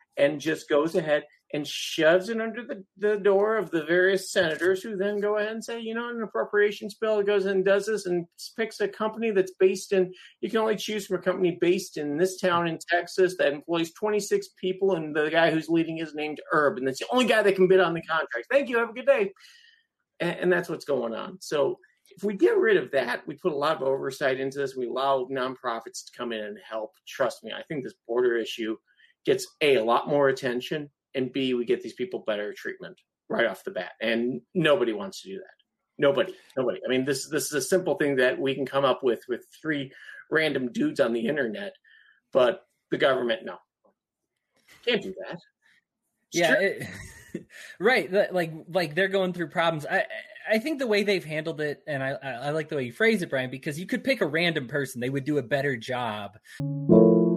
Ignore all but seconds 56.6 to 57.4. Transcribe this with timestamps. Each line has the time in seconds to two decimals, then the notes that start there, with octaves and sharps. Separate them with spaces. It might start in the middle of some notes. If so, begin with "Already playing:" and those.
Already playing: D3 C#4
56.89 F3 A3 E4 A#4 C#5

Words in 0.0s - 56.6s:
and just goes ahead and shoves it under the, the door of the various senators who then go ahead and say, you know, an appropriations bill goes and does this and picks a company that's based in, you can only choose from a company based in this town in Texas that employs 26 people and the guy who's leading is named Herb. And that's the only guy that can bid on the contract. Thank you. Have a good day. And, and that's what's going on. So if we get rid of that, we put a lot of oversight into this. We allow nonprofits to come in and help. Trust me, I think this border issue gets a a lot more attention, and b we get these people better treatment right off the bat. And nobody wants to do that. Nobody, nobody. I mean, this this is a simple thing that we can come up with with three random dudes on the internet, but the government, no, can't do that. yeah, it, right. Like like they're going through problems. I I think the way they've handled it, and I I like the way you phrase it, Brian, because you could pick a random person, they would do a better job